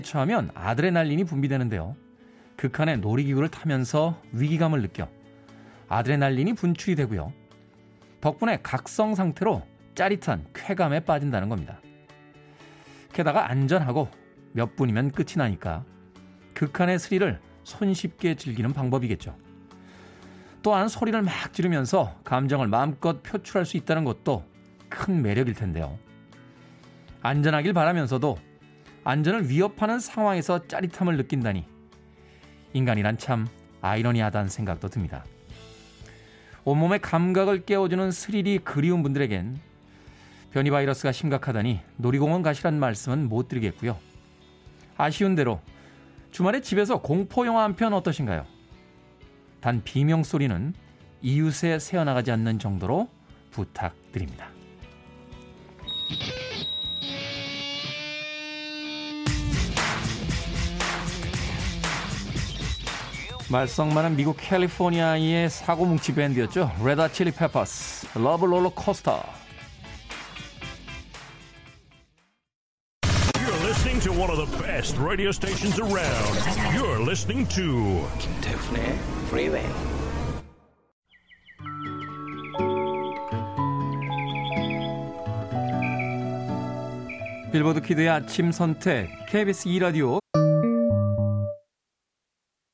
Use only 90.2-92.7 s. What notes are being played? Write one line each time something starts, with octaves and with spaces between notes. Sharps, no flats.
D#3 D5
A#3
G#2
G#2